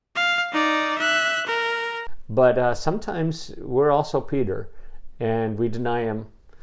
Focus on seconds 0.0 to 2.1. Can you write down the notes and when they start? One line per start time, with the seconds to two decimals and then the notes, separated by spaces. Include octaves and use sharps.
0.16 F5
0.52 D#4 D5
0.98 E5 F#6
1.47 A#4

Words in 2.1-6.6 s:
But uh, sometimes we're also Peter, and we deny him.